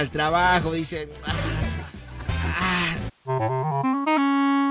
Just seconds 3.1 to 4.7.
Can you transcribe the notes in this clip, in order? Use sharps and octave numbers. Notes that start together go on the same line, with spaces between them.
C3
A2
C3
D#3
C#3
C4
C#4
D#4
C#4